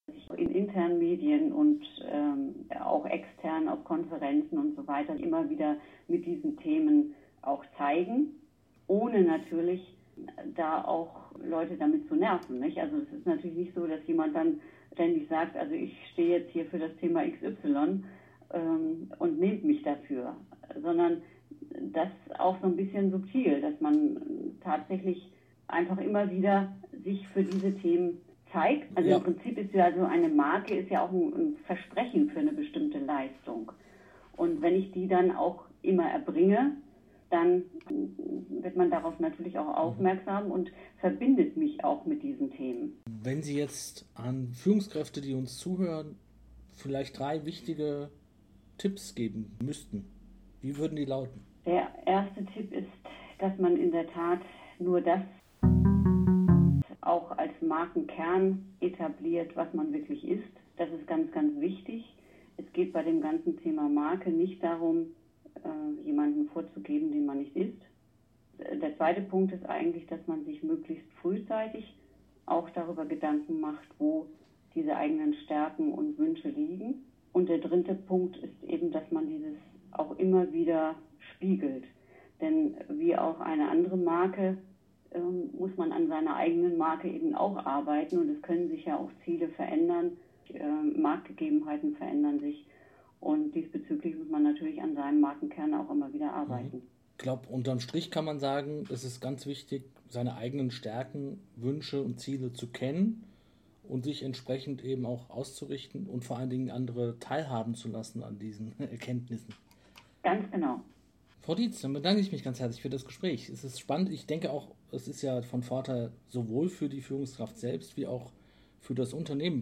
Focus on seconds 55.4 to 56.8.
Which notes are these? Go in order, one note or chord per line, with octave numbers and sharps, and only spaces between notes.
E2 B2 F#3
G3
F#3
F#3
F2 C#3 F3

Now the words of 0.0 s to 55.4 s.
In internen Medien und ähm, auch extern auf Konferenzen und so weiter immer wieder mit diesen Themen auch zeigen, ohne natürlich da auch Leute damit zu nerven. Nicht? Also es ist natürlich nicht so, dass jemand dann ständig sagt, also ich stehe jetzt hier für das Thema XY ähm, und nehmt mich dafür, sondern das auch so ein bisschen subtil, dass man tatsächlich einfach immer wieder sich für diese Themen zeigt. Also ja. im Prinzip ist ja so eine Marke ist ja auch ein, ein Versprechen für eine bestimmte Leistung. Und wenn ich die dann auch immer erbringe, dann wird man darauf natürlich auch aufmerksam und verbindet mich auch mit diesen Themen. Wenn Sie jetzt an Führungskräfte, die uns zuhören, vielleicht drei wichtige Tipps geben müssten, wie würden die lauten? Der erste Tipp ist, dass man in der Tat nur das